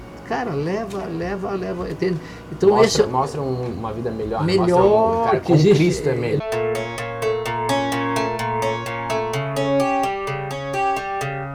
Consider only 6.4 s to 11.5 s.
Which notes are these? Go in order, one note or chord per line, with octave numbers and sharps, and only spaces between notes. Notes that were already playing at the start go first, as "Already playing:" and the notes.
Already playing: A3
A#2
C#4
A#2
A3
A#2
C#4
A#2
A3
A#2
C#4
A#2
A3
C#3
C#4
G4
G3
C#3
C#4
G4
G3
C#3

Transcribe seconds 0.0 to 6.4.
cara, leva, leva, leva. Entende? Então mostra, esse mostra um- uma vida melhor. Melhor, um, cara, que existe- Cristo é é melhor.